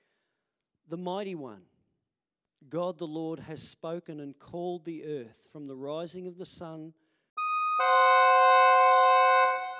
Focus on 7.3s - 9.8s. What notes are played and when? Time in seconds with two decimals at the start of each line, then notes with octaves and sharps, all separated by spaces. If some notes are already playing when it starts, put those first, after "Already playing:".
7.38 D#6
7.80 C5 F#5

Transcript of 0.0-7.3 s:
The mighty one, God the Lord, has spoken and called the earth from the rising of the sun